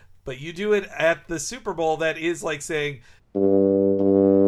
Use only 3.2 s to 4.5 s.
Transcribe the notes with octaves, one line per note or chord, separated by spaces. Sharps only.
G2
G2